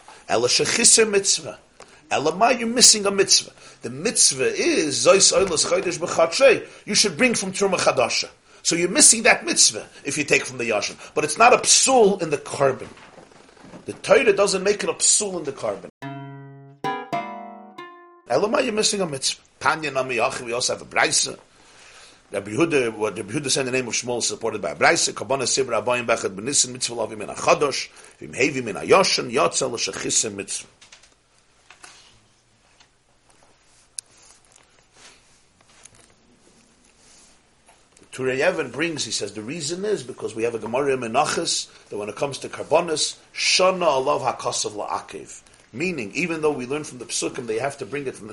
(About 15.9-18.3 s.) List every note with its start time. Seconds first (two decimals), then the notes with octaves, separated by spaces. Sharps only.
16.02 C#3
16.84 B3 C#4 G#4 A#4 G5
17.12 G#3 A#3 E4 F#4 D5 F5
17.78 F4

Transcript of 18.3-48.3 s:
Elamai, you're missing a mitzvah. Tanya Nami we also have a brisa. Rabbi Yehuda, what Rabbi Yehuda said in the name of Shmuel, supported by a brisa. Kabbalah Sibra Abayim Bechad Benisim Mitzvah Lavim in Achadosh, Vim Hevim in Ayoshan, Yotzel L'Shechisim Mitzvah. Turei Even brings, he says, the reason is because we have a Gemara Menachas that when it comes to Karbonis, Shana Allah HaKosav La'akev. Meaning, even though we learn from the Psukim they have to bring it from the